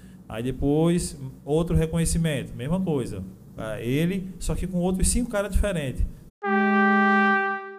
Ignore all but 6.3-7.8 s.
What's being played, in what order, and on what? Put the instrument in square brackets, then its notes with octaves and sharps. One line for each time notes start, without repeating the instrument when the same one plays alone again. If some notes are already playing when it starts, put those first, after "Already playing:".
[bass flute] G#3 [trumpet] G4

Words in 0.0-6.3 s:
Aí depois, outro reconhecimento, mesma coisa. Ah, Ele, só que com outros cinco caras diferentes.